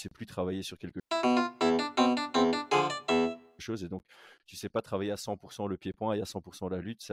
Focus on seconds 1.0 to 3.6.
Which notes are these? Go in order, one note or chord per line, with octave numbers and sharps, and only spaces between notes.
E4
B2
F4
E2 E4
D4
B2 C4
D4
E2 C4
D4
D3 F3 G#4
D5
E2 E5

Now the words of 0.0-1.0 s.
sais plus travailler sur quelque